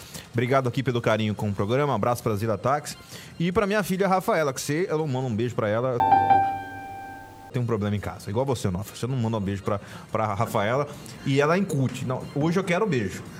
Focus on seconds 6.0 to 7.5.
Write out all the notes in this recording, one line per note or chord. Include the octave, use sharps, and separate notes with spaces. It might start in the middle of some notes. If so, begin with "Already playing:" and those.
Already playing: G5 A5
G5
G5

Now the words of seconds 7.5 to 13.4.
tenho um problema em casa. Igual você, Nofa. Você não manda um beijo para Rafaela. E ela é incute. Não, hoje eu quero um beijo.